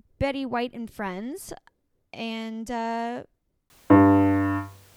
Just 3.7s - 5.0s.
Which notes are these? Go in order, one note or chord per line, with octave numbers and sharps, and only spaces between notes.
G2